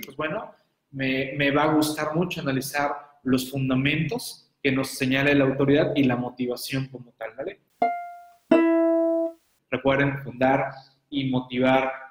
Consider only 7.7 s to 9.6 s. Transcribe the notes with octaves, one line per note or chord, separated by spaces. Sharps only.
F5
E4 E5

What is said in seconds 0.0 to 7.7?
pues bueno, me, me va a gustar mucho analizar los fundamentos que nos señala la autoridad y la motivación como tal, ¿vale?